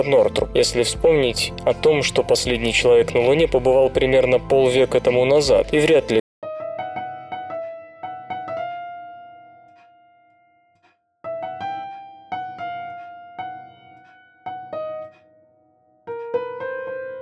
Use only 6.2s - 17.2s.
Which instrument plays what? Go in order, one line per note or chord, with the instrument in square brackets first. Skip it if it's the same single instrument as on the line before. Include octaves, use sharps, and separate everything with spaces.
[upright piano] D#5
E5
F#5
F#5
F#5
E5
F#5
F#5
E5
F5
E5
F#5
G5
F#5
F5
F#5
F#5
D#5
A#4
B4
C5
C5